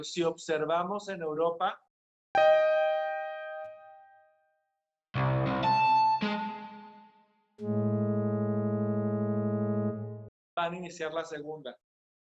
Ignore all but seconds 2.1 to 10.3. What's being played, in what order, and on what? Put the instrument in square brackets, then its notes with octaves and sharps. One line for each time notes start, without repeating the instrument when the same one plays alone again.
[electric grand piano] D#5 G5
[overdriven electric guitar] C2
C2
A5
G#3
[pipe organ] A2 G#3